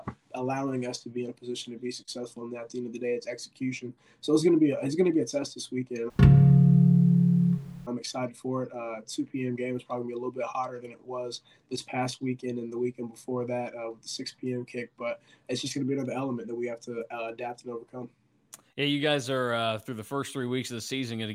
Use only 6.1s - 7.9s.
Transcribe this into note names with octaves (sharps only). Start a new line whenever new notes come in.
C#3 F3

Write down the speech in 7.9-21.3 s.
I'm excited for it. Uh, 2 p.m. game is probably going to be a little bit hotter than it was this past weekend and the weekend before that uh, with the 6 p.m. kick. But it's just going to be another element that we have to uh, adapt and overcome. Yeah, you guys are uh, through the first three weeks of the season going to